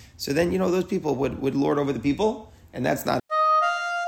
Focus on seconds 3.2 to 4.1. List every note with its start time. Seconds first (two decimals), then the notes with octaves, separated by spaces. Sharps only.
3.31 D#5
3.62 F5